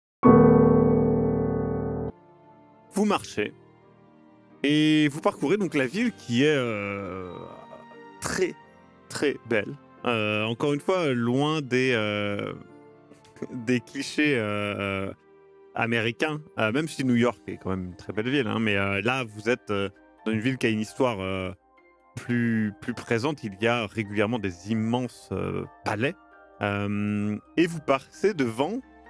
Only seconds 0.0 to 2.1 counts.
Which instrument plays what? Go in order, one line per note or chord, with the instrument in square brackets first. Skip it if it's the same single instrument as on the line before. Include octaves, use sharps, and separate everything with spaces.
[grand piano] D#1 A3 B3 C#6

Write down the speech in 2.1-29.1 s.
vous marchez. Et vous parcourez donc la ville qui est euh, très, très belle. Euh, encore une fois, loin des, euh, des clichés américains, Euh, même si New York est quand même une très belle ville. hein, mais euh, là, vous êtes euh, dans une ville qui a une histoire plus, plus présente. Il y a régulièrement des immenses palais. Et vous passez devant